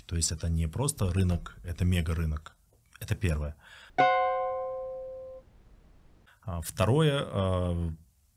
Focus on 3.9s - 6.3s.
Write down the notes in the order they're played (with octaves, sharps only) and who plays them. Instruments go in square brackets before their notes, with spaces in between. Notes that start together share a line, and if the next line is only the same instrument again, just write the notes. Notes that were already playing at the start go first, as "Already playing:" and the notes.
[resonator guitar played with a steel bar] C5 F#5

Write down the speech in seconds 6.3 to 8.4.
Второе,